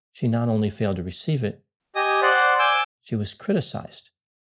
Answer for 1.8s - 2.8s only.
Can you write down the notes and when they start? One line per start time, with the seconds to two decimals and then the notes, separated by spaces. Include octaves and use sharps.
1.96 G4 D#5 G#5 D#6
2.22 C5 D5 F#5
2.59 G#5 D6 E6 G6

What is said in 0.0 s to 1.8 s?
she not only failed to receive it,